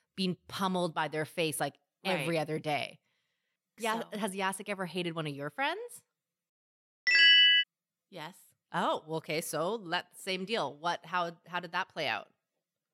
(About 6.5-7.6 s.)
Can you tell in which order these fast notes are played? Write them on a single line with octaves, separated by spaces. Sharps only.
B6 E7 G#6 F#7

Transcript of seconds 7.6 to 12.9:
Yes. Oh, okay. So let same deal. What? How? How did that play out?